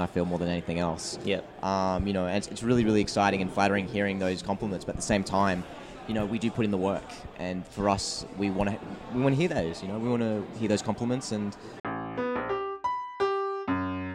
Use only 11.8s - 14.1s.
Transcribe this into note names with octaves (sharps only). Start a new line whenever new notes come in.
A1
B3
A#1
G4
B5
G4
F#2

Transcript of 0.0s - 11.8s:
I feel more than anything else. Yep. Um, you know, and it's, it's really, really exciting and flattering hearing those compliments. But at the same time, you know, we do put in the work, and for us, we want to we want to hear those. You know, we want to hear those compliments, and